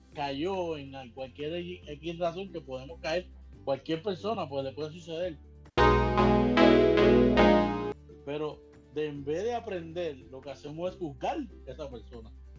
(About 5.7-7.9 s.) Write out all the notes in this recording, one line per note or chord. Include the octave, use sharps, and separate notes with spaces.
B1 B2 G#3 D#4
B1 B2 G#3
B1 B2 G#3 E4
B1 B2 G#3
A#1 A#2 G#3 D#4